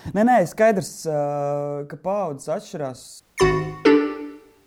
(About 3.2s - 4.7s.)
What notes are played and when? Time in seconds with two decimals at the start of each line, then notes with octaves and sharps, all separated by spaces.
3.38 G#1 F#4 B5 A6 C7
3.85 D4 G4 A4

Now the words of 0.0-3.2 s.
Nē, nē, skaidrs, ka paudzes atšķirās